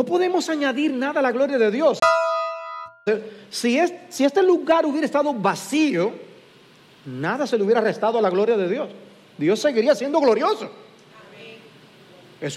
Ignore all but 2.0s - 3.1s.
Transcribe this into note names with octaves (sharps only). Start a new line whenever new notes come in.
E5 B5 D#6 F6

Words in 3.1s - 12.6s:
Eh, si, si este lugar hubiera estado vacío, nada se le hubiera restado a la gloria de Dios. Dios seguiría siendo glorioso. Es